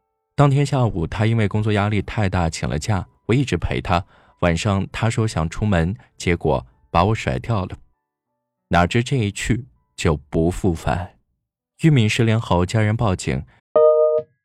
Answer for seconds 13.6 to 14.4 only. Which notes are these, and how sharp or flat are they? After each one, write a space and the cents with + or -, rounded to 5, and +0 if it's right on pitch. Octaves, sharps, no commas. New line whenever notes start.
A#4 +0 D#5 -20